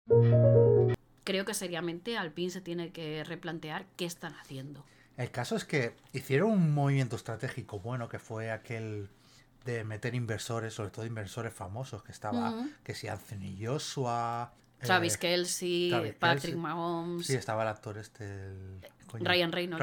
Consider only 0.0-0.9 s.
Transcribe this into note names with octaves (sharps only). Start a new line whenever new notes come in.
A#2 A#4
D#5
C#5
A#4
G#4
F#4